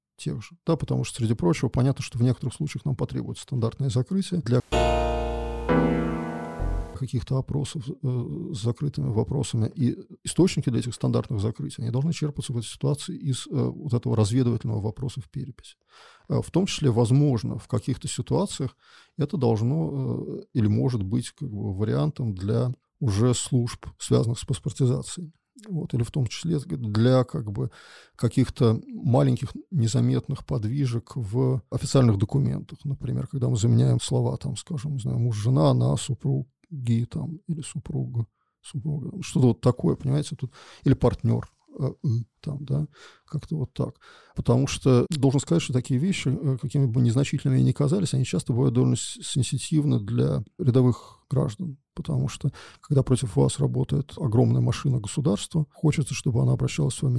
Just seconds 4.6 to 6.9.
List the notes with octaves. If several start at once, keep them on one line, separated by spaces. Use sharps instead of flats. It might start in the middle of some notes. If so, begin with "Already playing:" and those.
A#1 A#2 D3 D#4
E2 C3 E3 A#3 B4
F1